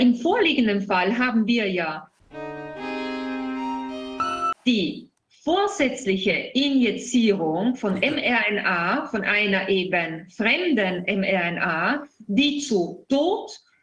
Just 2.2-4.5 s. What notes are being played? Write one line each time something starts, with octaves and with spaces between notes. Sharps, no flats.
D3 D#4
C4 D#4 G4 G#4
A#5
D#5
F4 E6 F#6